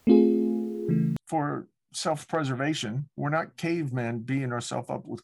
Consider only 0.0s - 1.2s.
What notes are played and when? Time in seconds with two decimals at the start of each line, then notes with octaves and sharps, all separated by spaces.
0.07 A3 C4 F4 G#4
0.88 C#3 E3 A3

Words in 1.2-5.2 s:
for self preservation. We're not cavemen beating ourselves up with